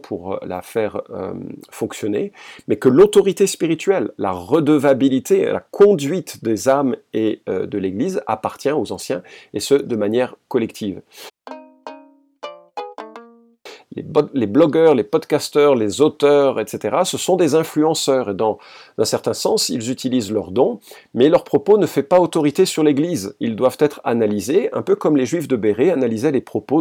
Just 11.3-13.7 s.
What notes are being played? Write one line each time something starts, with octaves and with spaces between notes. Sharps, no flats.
C4 D#4
C#4 D#4
F3 D5
G#4 B4 G#5
A3 D#4
A#3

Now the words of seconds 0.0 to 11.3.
pour euh, la faire euh, fonctionner, mais que l'autorité spirituelle, la redevabilité, la conduite des âmes et euh, de l'Église appartient aux anciens, et ce, de manière collective.